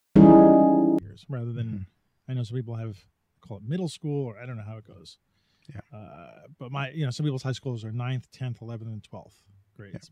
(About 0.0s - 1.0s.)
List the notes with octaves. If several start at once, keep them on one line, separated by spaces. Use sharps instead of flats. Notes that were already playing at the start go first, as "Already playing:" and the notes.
E3 G3 C#4 D#4 E4 G#4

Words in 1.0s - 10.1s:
years, rather than, mm-hmm. I know some people have call it middle school, or I don't know how it goes. Yeah. Uh, but my, you know, some people's high schools are 9th, 10th, 11th, and 12th grades.